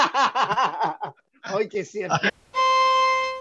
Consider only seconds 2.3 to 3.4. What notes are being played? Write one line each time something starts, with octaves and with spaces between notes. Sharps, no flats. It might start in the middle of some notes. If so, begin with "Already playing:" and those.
C5 C6